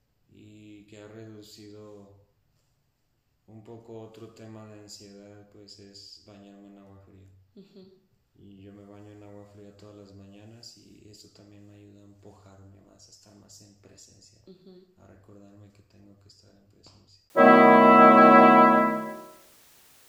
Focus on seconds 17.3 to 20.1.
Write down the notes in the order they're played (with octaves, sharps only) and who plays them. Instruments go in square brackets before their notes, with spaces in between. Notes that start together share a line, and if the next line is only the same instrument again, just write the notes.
[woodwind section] D#3 F#3 A3 B3 E4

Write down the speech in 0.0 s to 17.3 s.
y que ha reducido un poco otro tema de ansiedad, pues es bañarme en agua fría. Y yo me baño en agua fría todas las mañanas y eso también me ayuda a empujarme más, a estar más en presencia, a recordarme que tengo que estar en presencia.